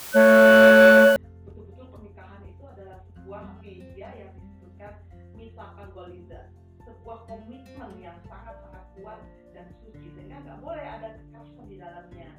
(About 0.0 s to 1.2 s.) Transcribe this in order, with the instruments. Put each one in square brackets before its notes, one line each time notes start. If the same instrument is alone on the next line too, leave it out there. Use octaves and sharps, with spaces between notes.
[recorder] A3 [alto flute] C#5 [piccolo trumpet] F#6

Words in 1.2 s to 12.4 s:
betul-betul pernikahan itu adalah sebuah media yang disebutkan misalkan goliza sebuah komitmen yang sangat-sangat kuat dan suci sehingga nggak boleh ada kekerasan di dalamnya.